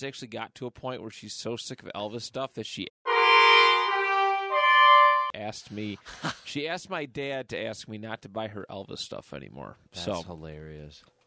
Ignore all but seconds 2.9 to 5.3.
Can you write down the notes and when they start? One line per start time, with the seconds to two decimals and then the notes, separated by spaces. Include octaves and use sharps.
3.08 F#4 G#4 A#4 B4 C6 D6
3.89 G4
4.52 D5 C6